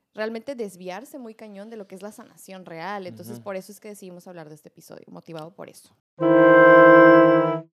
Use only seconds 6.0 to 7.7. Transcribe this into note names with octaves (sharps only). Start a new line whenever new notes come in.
D#3 E3 E4 C5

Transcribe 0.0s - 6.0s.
realmente desviarse muy cañón de lo que es la sanación real. Entonces, por eso es que decidimos hablar de este episodio, motivado por eso.